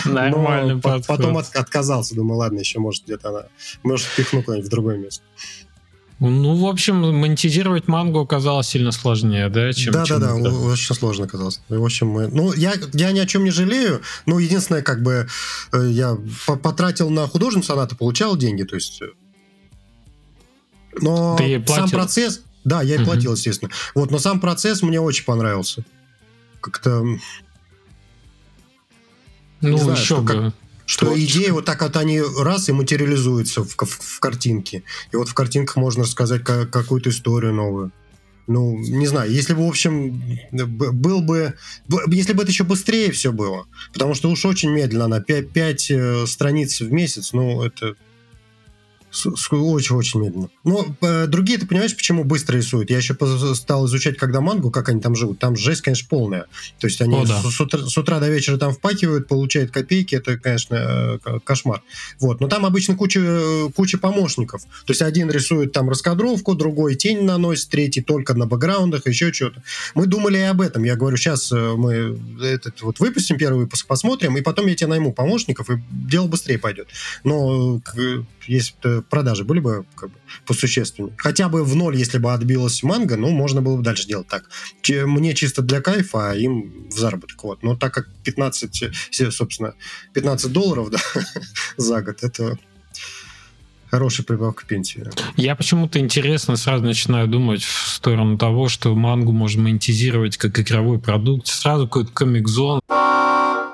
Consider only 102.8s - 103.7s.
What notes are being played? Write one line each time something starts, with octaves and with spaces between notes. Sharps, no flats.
C4 D4 F#4 A#4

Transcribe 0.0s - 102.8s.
Нормально. Потом отказался. Думаю, ладно, еще может где-то она... Может, впихну куда-нибудь в другое место. Ну, в общем, монетизировать мангу оказалось сильно сложнее, да, чем... Да-да-да, очень сложно оказалось. В общем, мы... Ну, я, я ни о чем не жалею, но единственное, как бы, э, я потратил на художественную сонату, получал деньги, то есть... Э, но Ты сам процесс... Да, я и платил, естественно. Вот, но сам процесс мне очень понравился. Как-то... Ну, знаю, еще бы. Как что Творчество. идеи вот так вот они раз и материализуются в, в, в картинке. И вот в картинках можно рассказать как, какую-то историю новую. Ну, не знаю, если бы, в общем, был бы... Если бы это еще быстрее все было, потому что уж очень медленно она, 5, 5 э, страниц в месяц, ну, это очень-очень медленно. Но э, другие, ты понимаешь, почему быстро рисуют? Я еще стал изучать, когда мангу, как они там живут. Там жесть, конечно, полная. То есть они О, да. с, с, утра, с утра до вечера там впахивают, получают копейки. Это, конечно, э, кошмар. Вот. Но там обычно куча, куча помощников. То есть один рисует там раскадровку, другой тень наносит, третий только на бэкграундах, еще что-то. Мы думали и об этом. Я говорю, сейчас э, мы этот вот выпустим первый выпуск, посмотрим, и потом я тебе найму помощников, и дело быстрее пойдет. Но если продажи были бы как бы посущественнее. Хотя бы в ноль, если бы отбилась манга, ну, можно было бы дальше делать так. Мне чисто для кайфа, а им в заработок. Вот. Но так как 15, собственно, 15 долларов да, за год, это хорошая прибавка к пенсии. Я почему-то интересно сразу начинаю думать в сторону того, что мангу можно монетизировать как игровой продукт. Сразу какой-то комик-зон